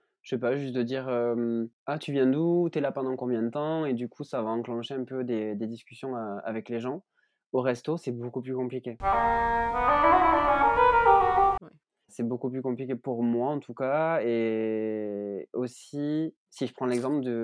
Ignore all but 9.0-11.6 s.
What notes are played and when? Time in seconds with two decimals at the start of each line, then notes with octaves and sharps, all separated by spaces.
9.03 G3
9.14 A#3
9.73 B3
9.88 D4
10.03 E4
10.13 F#4
10.22 E4
10.32 D4
10.48 C#4
10.63 A#4
10.77 B4
10.92 A#4
11.07 G4
11.21 F#4
11.37 G4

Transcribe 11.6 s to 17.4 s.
Ouais. C'est beaucoup plus compliqué pour moi, en tout cas et aussi, si je prends l'exemple